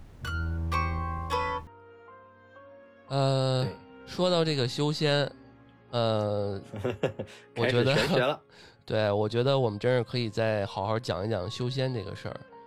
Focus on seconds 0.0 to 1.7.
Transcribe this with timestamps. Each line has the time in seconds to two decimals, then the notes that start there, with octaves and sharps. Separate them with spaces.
0.25 E2 F6 F#6
0.72 G4 C5 C#6
1.30 C#4 A4 B4